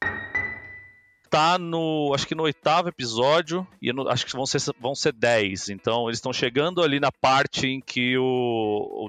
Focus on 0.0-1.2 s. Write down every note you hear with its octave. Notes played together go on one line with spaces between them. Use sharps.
A#6
B6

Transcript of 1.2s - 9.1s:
Tá no, acho que no oitavo episódio, e no, acho que vão ser, vão ser dez. Então eles estão chegando ali na parte em que o.